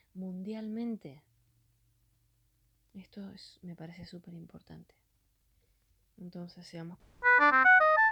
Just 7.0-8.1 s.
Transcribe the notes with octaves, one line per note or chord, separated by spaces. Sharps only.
B4
D4
C4
F#5
D#5
A5